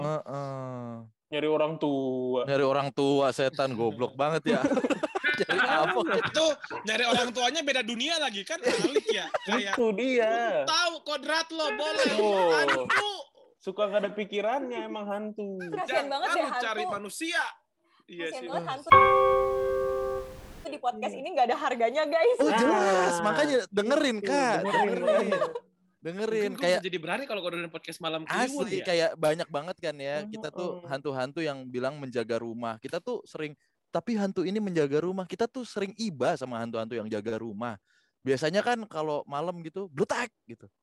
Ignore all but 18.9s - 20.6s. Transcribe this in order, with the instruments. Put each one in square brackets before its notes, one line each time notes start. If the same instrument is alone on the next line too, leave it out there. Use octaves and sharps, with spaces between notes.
[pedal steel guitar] G4 C5 C#6